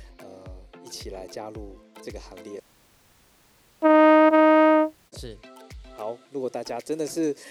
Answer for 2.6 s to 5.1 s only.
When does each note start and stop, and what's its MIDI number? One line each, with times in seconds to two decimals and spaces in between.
3.83 4.28 63
4.31 4.83 63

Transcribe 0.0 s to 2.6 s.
呃，一起来加入这个行列。